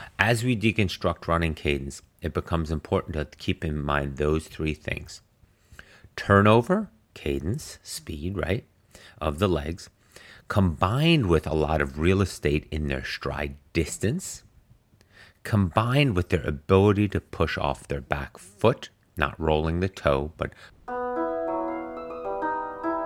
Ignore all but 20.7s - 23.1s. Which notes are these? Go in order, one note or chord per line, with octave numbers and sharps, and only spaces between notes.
B3
E4
F#3
F5
E6
D#6
G3
D#4
E4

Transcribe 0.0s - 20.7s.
as we deconstruct running cadence, it becomes important to keep in mind those three things turnover, cadence, speed, right, of the legs, combined with a lot of real estate in their stride distance, combined with their ability to push off their back foot, not rolling the toe, but